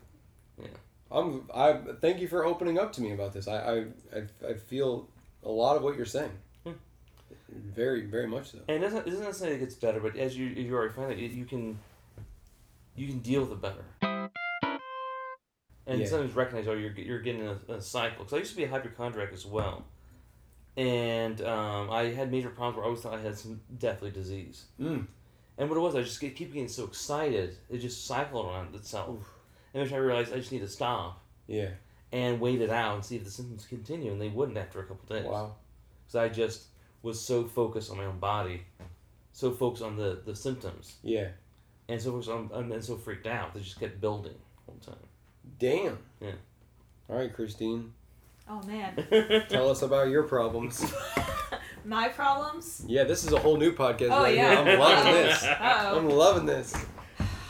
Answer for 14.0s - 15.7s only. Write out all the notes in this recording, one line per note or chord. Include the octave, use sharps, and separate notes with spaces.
G3 E4 C5 E5 D#6
F5
C#4 D4 E4 A#4 B4
C5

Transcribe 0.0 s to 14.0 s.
Yeah. I'm. I thank you for opening up to me about this. I I, I, I feel a lot of what you're saying. Hmm. Very very much so. And it doesn't, it doesn't necessarily get better, but as you you already find it, you can you can deal with it better.